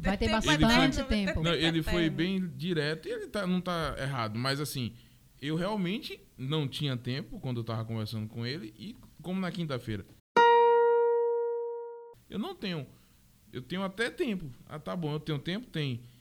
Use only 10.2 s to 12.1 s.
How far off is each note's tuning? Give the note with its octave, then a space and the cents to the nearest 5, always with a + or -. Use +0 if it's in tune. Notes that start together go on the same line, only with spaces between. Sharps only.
A#4 +20